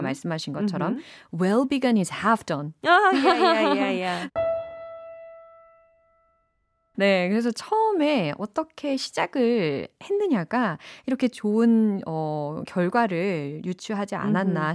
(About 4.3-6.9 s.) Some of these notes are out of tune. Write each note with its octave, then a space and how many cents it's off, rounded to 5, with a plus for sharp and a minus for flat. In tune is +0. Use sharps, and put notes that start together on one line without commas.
E5 +0